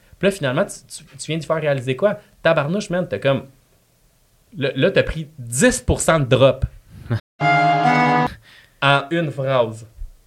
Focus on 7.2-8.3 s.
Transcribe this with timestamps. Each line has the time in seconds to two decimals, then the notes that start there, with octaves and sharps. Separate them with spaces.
7.41 D3 D#3 G#4 F5
7.84 B3 F#5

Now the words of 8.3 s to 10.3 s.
en une phrase.